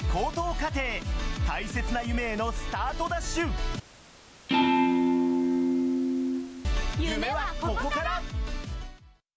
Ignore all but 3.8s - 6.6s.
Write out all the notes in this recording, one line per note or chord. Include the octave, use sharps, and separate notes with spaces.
C4 F4 A5